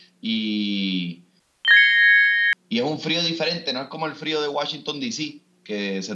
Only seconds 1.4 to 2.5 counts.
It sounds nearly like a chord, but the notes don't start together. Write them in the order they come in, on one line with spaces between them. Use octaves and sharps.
G7 A#6 G#6 C7 C#7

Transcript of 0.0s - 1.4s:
y,